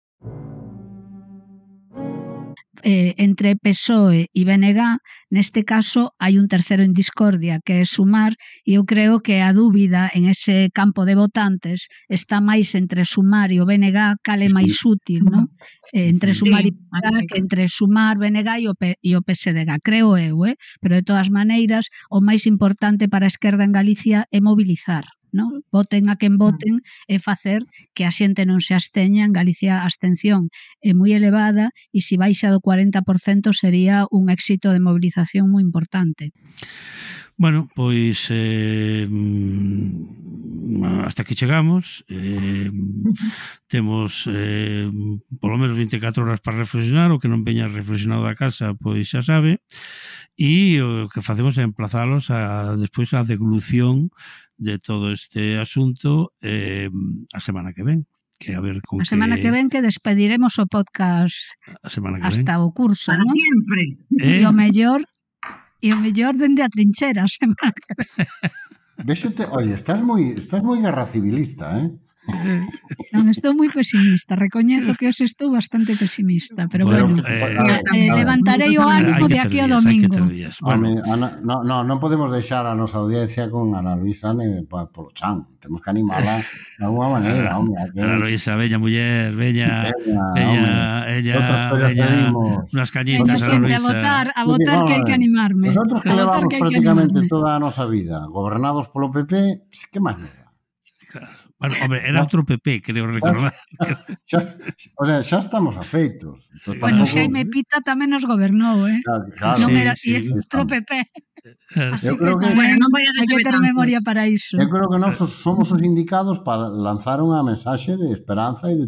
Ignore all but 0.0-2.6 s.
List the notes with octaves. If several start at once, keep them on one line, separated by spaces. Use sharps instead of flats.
A1 B2 D3
G3
B2 D3 D#3 F#3 A#3 C#4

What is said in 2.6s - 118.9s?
eh, entre PSOE e BNG, neste caso hai un terceiro en discordia que é Sumar e eu creo que a dúbida en ese campo de votantes está máis entre Sumar e o BNG cale máis útil, non? Eh, entre Sumar e BNG que entre Sumar, BNG e o, P e o PSDG, creo eu, eh? pero de todas maneiras o máis importante para a esquerda en Galicia é mobilizar non? Voten a quen voten e facer que a xente non se absteña. En Galicia a abstención é moi elevada e se baixa do 40% sería un éxito de mobilización moi importante. Bueno, pois eh, mm, hasta que chegamos eh, temos eh, polo menos 24 horas para reflexionar o que non veña reflexionado da casa pois xa sabe e o que facemos é emplazalos a, despois a deglución de todo este asunto eh, a semana que ven que a ver con a semana que... que ven que despediremos o podcast a semana que hasta ven. o curso, ¿no? Siempre. Eh? E o mellor e o mellor dende a trinchera a semana que ven. Véxote, oye, estás moi, estás moi guerra civilista, eh? non estou moi pesimista, recoñezo que os estou bastante pesimista, pero bueno, bueno eh, eh, levantarei o ánimo de aquí a domingo. Bueno. Ana, no, no, non podemos deixar a nosa audiencia con Ana Luisa ne, pa, polo chan, temos que animala de alguma maneira, hombre. Que... Ana Luisa, veña muller, veña, veña, ella, veña, unas cañitas, Ana Luisa. A votar, a votar que hai que animarme. Nosotros que levamos prácticamente toda a nosa vida gobernados polo PP, que máis? Claro. Bueno, hombre, era outro PP, creo recordar. Xa, xa, o sea, xa estamos afeitos. Bueno, tampouco... Xaime Pita tamén nos gobernou, eh? Claro, claro, non sí, era, sí, outro PP. Eh, Así eu creo que, que bueno, non vai hai que ter memoria para iso. Eu creo que nós somos os indicados para lanzar unha mensaxe de esperanza e de